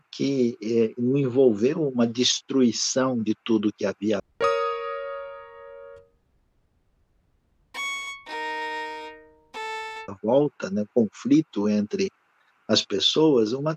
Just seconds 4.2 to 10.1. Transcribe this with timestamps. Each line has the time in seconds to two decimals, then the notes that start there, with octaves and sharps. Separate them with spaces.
4.41 A#4 C#5 D#6
7.74 C#6
8.26 D#4 A#4
9.53 A4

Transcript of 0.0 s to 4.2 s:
que é, envolveu uma destruição de tudo que havia